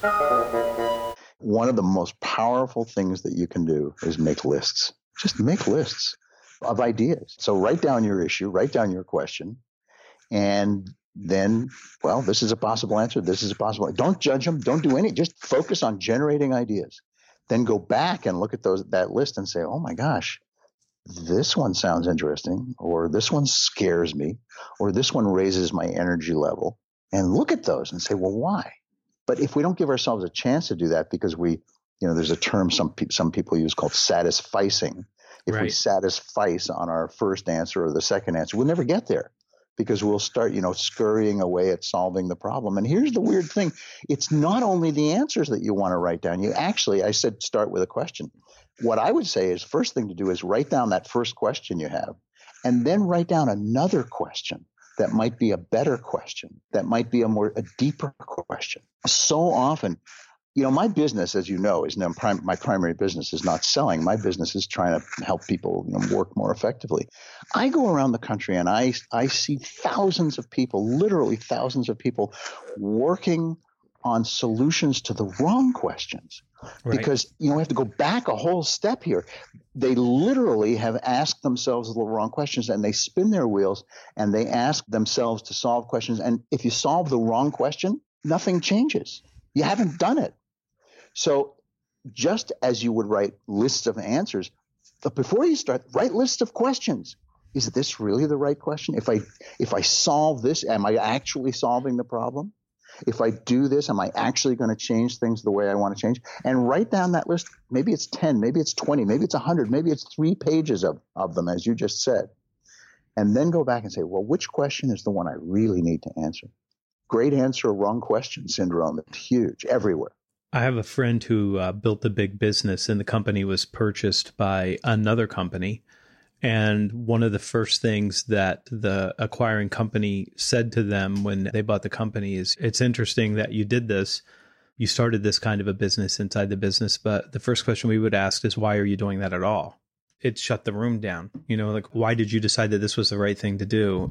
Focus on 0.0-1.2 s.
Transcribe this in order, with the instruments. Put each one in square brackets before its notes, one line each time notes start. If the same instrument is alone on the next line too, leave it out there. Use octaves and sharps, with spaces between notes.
[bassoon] G#3 [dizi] F6
[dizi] D#6
[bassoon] D3
B2
A#2
[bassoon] A#2 [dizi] B5
[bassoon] A#2 [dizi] B5